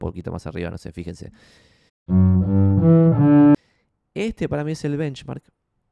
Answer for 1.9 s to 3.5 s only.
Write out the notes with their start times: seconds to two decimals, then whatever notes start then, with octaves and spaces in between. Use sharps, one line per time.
2.10 F#2
2.45 G2
2.81 E3
3.16 D3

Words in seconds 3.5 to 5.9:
Este para mí es el benchmark